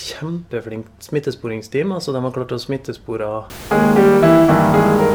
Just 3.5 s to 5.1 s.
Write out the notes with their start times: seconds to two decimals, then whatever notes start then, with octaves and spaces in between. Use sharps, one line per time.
3.71 D#2 D#3 G#3 A#3 G#4
3.96 G3 G4
4.22 E3 E4
4.48 G2 D#3 E3 A#3 E4
4.73 G#3 G#4
4.99 A#4